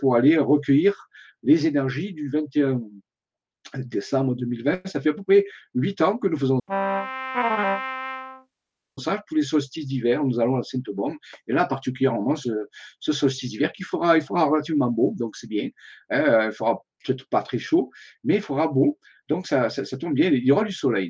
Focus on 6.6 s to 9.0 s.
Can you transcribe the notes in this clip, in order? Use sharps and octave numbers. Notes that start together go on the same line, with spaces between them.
G3 C4
B3
A#3
A3
G#3
G3